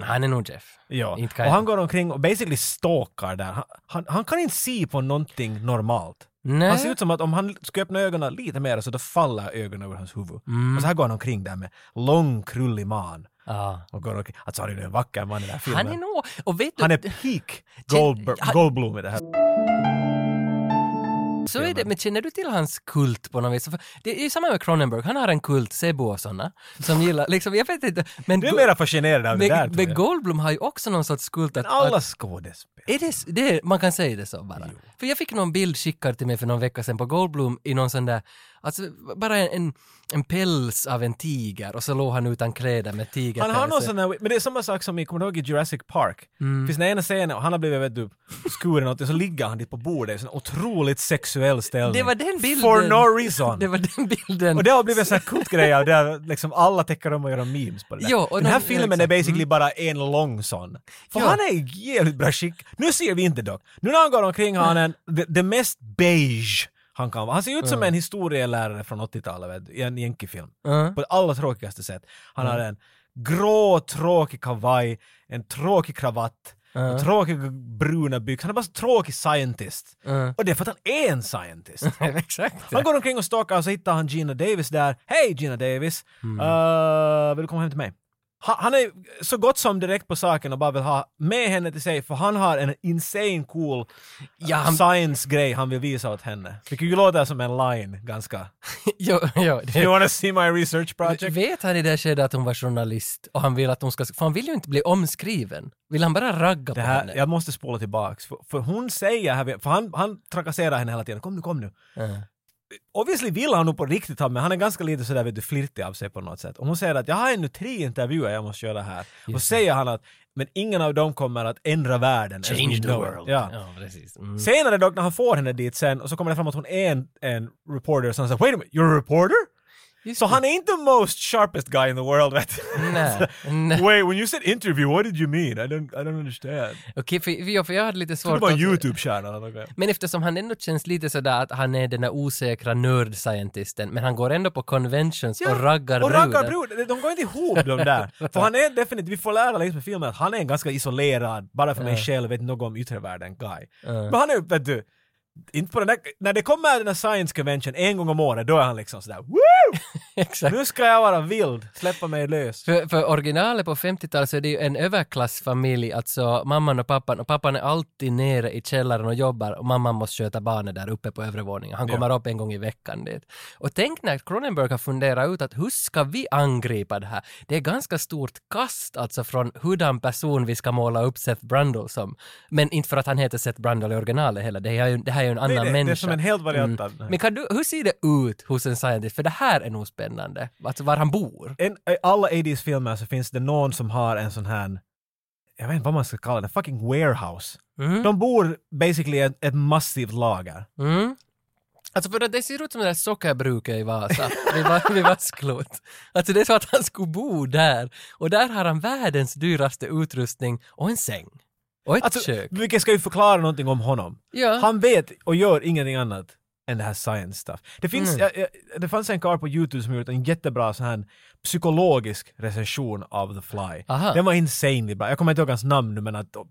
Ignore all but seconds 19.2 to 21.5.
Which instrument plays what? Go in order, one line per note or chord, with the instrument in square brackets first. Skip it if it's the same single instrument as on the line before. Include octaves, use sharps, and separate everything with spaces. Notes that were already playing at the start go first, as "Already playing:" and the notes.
Already playing: [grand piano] E3
[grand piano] D4 [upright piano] E5
[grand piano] A3
[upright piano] F5
[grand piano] C#3
[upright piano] G5
[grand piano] D4
A3
D4
[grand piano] D3 [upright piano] A5
[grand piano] A3
[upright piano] A5
[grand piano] D3